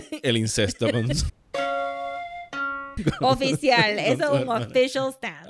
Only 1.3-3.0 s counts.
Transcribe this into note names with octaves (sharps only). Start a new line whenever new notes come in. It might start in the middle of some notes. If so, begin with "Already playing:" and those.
C#4 C#5 F5
C#4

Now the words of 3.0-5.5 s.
con- Oficial, eso es un official stance.